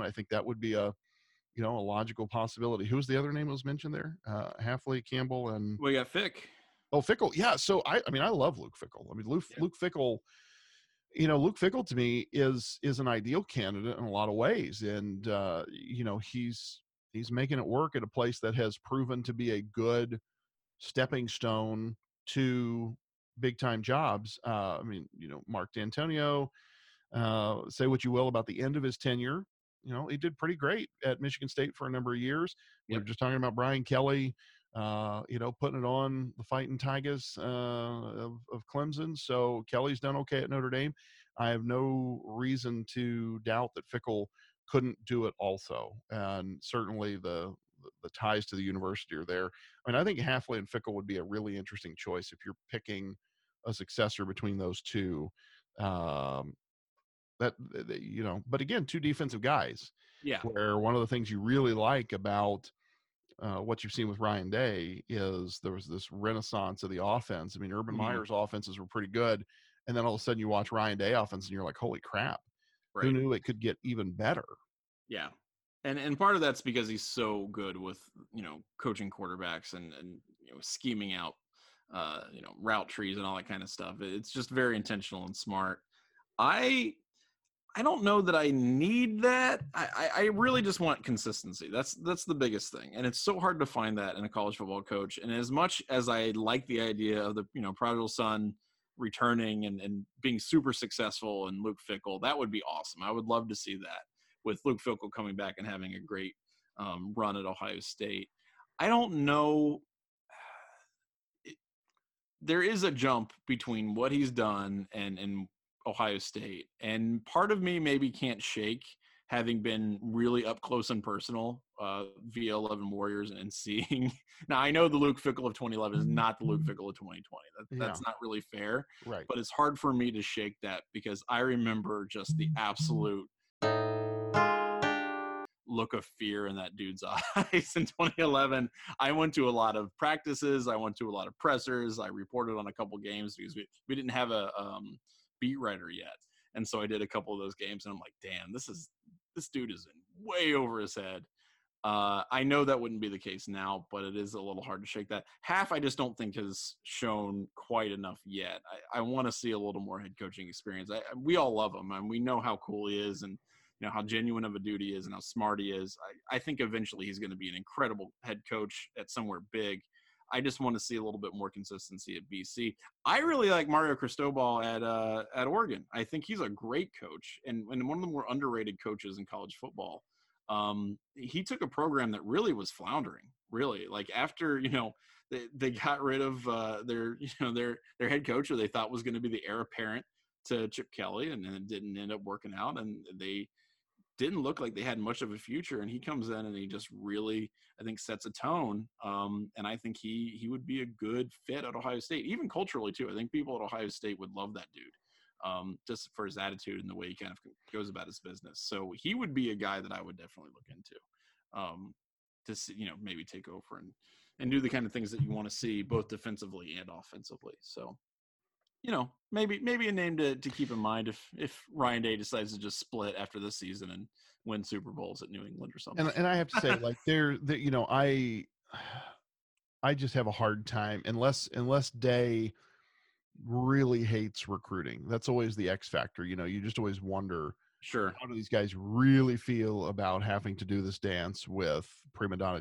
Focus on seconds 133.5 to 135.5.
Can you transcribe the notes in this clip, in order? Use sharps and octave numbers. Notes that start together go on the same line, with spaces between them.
A2 D#4
G#3 F4
D4 G4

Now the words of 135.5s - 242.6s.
look of fear in that dude's eyes in 2011. I went to a lot of practices. I went to a lot of pressers. I reported on a couple games because we, we didn't have a um, beat writer yet. And so I did a couple of those games and I'm like, damn, this is this dude is in way over his head. Uh, I know that wouldn't be the case now, but it is a little hard to shake that. Half, I just don't think has shown quite enough yet. I, I want to see a little more head coaching experience. I, we all love him, and we know how cool he is, and you know how genuine of a dude he is, and how smart he is. I, I think eventually he's going to be an incredible head coach at somewhere big. I just want to see a little bit more consistency at BC. I really like Mario Cristobal at uh, at Oregon. I think he's a great coach and, and one of the more underrated coaches in college football. Um, he took a program that really was floundering. Really, like after you know they, they got rid of uh, their you know their their head coach, who they thought was going to be the heir apparent to Chip Kelly, and then it didn't end up working out, and they didn't look like they had much of a future. And he comes in and he just really, I think, sets a tone. Um, and I think he he would be a good fit at Ohio State, even culturally too. I think people at Ohio State would love that dude, um, just for his attitude and the way he kind of goes about his business. So he would be a guy that I would definitely look into. Um, to see, you know, maybe take over and and do the kind of things that you want to see both defensively and offensively. So you know, maybe maybe a name to, to keep in mind if if Ryan Day decides to just split after this season and win Super Bowls at New England or something. And, and I have to say, like, there, the, you know, I I just have a hard time unless unless Day really hates recruiting. That's always the X factor. You know, you just always wonder. Sure. How do these guys really feel about having to do this dance with prima donna